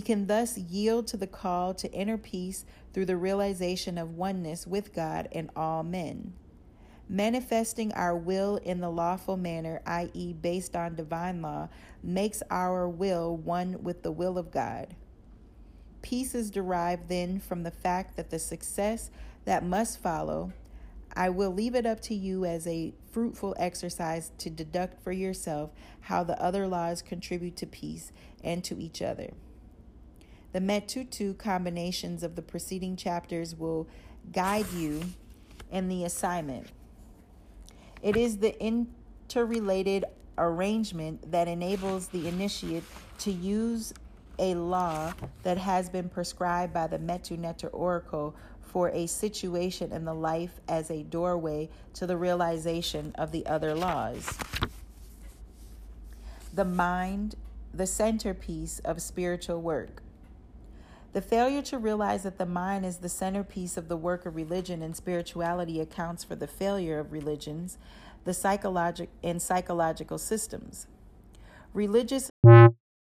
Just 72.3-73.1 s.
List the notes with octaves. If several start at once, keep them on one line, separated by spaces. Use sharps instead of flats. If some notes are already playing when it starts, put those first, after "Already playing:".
A#2